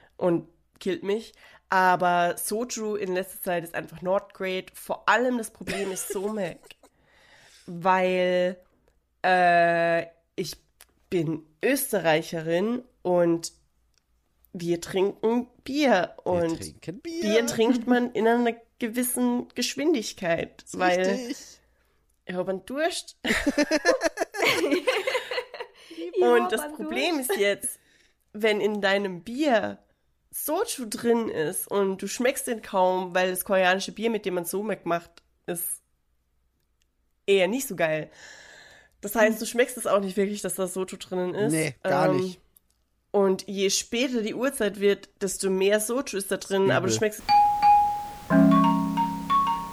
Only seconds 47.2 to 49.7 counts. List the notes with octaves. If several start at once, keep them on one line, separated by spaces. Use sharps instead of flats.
G#5
G#5
F3 G#3 C#4
C#6
A#5
A#5
C#6
A#5